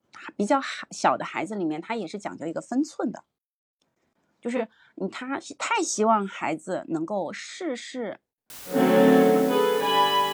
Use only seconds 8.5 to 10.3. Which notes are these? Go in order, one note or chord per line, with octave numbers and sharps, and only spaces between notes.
D3 D#3 F#3 A3 C4 C#4
G#4 A4 B4
D3 G3 D5 G#5 B5